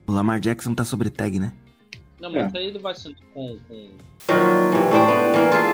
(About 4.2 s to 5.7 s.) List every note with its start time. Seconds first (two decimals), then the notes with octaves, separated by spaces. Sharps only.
4.29 A#2 D#3 F3 F#3
4.72 C3 E3
4.91 A2 D4 C5 G5
5.08 B3
5.34 E3 A#3
5.52 F4 G#4 A4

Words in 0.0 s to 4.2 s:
O Lamar Jackson tá sobre tag, né? Não, mas É. aí ele vai ser com, com